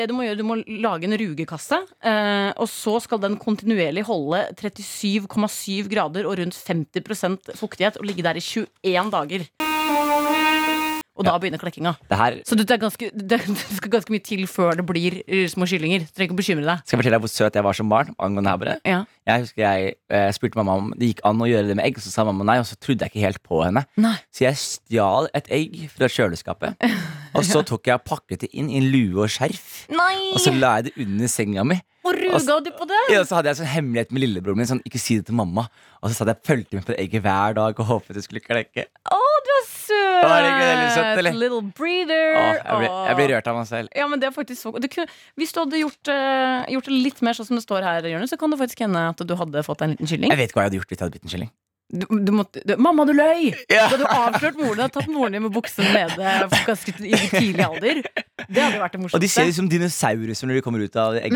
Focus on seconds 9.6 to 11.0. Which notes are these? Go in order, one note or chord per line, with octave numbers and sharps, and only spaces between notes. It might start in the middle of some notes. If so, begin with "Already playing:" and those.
Already playing: D#4
D4
D#4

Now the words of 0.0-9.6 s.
det du må gjøre, du må lage en rugekasse, øh, og så skal den kontinuerlig holde 37,7 grader og rundt 50% fuktighet og ligge der i 21 dager.